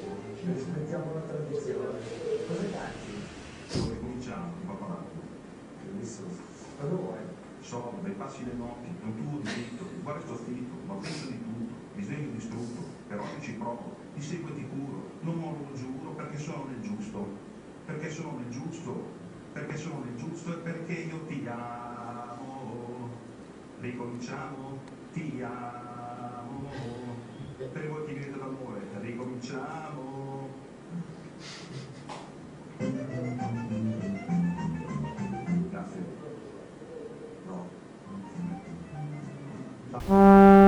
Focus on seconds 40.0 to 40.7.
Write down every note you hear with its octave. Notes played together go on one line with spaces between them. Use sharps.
G3